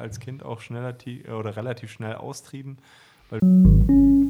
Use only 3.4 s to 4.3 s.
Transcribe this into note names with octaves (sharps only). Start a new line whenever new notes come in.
F#3
G#1
C#4